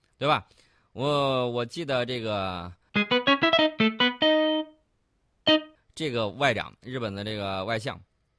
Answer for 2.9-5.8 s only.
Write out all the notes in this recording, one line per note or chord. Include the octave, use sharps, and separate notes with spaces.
G#3 G#4
B3 B4
C#4 C#5
E4 E5
E5
D#4 D#5
A3 A4
B3 B4
D#4 D#5
D#4 D#5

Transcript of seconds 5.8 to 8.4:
这个外长，日本的这个外相，